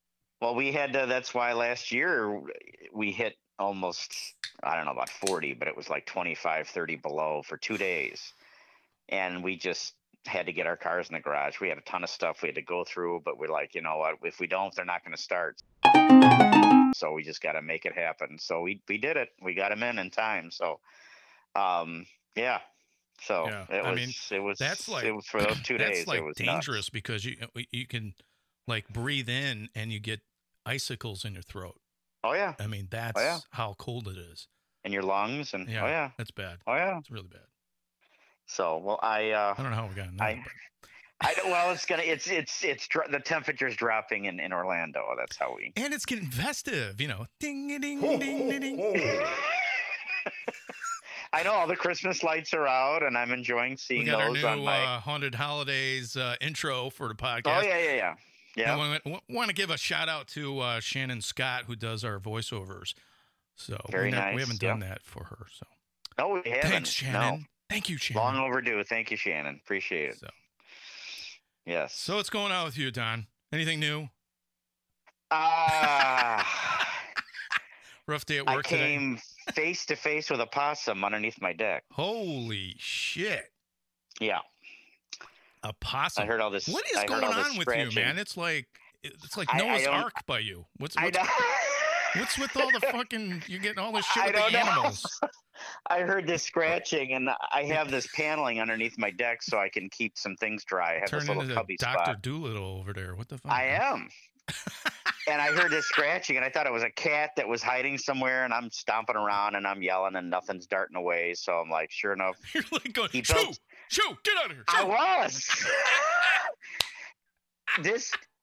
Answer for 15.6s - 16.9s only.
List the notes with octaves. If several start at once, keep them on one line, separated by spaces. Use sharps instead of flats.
G#5
D#4 G5
C4
B2 G#5
G5
G#3 F#5
D#4 A5
G#5
C4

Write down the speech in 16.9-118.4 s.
So we just got to make it happen. So we we did it. We got them in in time. So um yeah. So Yeah, it I was mean, it was That's like it was for those 2 that's days like it was dangerous nuts. because you you can like breathe in and you get icicles in your throat. Oh yeah. I mean, that's yeah. how cold it is. In your lungs and Yeah. oh yeah. That's bad. Oh yeah. It's really bad. So, well I uh I don't know how we got in there. I- I don't, well, it's gonna. It's it's it's the temperature's dropping in in Orlando. That's how we. and it's getting festive, you know. Ding ding ding ding ding. I know all the Christmas lights are out, and I'm enjoying We seeing got our those new on my. uh, haunted holidays uh, intro for the podcast. oh yeah, yeah, yeah, yeah. I want, want to give a shout out to uh, Shannon Scott who does our voiceovers. So Very we, nice, we haven't done that for her. So No, we haven't. thanks, Shannon. Thank you, Shannon. long overdue. Thank you, Shannon. Appreciate it. So, Yes. so what's going on with you, Don? Anything new? Ah, Rough day at I work today. Face to face with a possum underneath my deck. Holy shit! Yeah, A possum. I heard all this. What is I going on with you, man? It's like it's like I- I Noah's Ark by you. What's what's, what's with all the fucking? You're getting all this shit with the know. animals. I heard this scratching, and I have this paneling underneath my deck so I can keep some things dry. I have Turn this little cubby Doctor. Dolittle over there. What the fuck? I am. and I heard this scratching, and I thought it was a cat that was hiding somewhere, and I'm stomping around and I'm yelling, and nothing's darting away. So I'm like, sure enough, You're like going, He shoo, built- shoo, get out of here. I shoo." was. this,